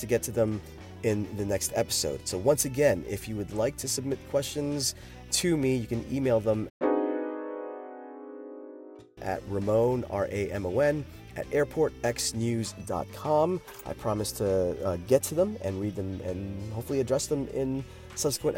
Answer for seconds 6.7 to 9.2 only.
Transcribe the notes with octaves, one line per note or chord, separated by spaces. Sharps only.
C4 D4 D#4 F#4 G#4 B4